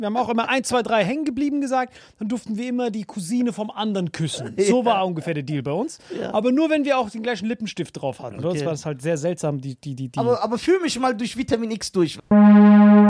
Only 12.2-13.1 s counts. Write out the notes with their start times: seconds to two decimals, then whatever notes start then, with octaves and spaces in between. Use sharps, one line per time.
12.31 G#3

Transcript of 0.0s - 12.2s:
Wir haben auch immer 1, 2, 3 hängen geblieben gesagt. Dann durften wir immer die Cousine vom anderen küssen. So war ungefähr der Deal bei uns. Aber nur wenn wir auch den gleichen Lippenstift drauf hatten. Okay. war das halt sehr seltsam, die, die, die, die. Aber, aber fühl mich mal durch Vitamin X durch.